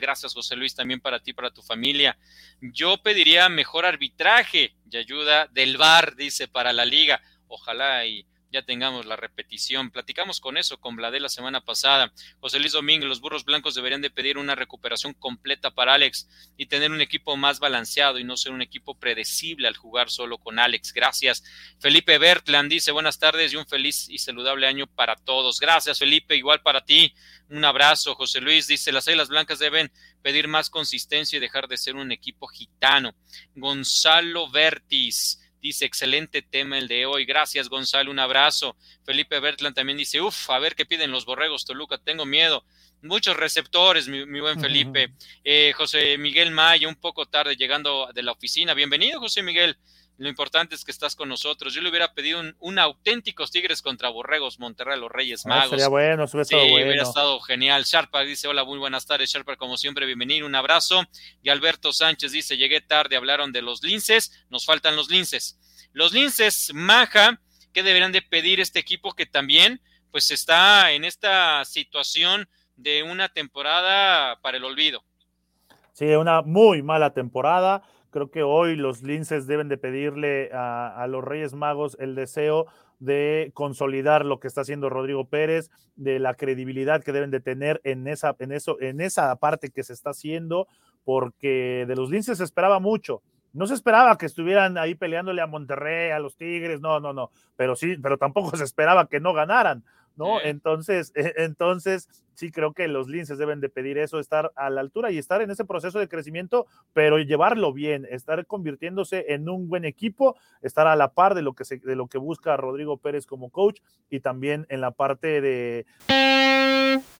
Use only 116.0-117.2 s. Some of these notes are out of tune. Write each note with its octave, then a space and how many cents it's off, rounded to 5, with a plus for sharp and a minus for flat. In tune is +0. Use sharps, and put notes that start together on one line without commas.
C4 +40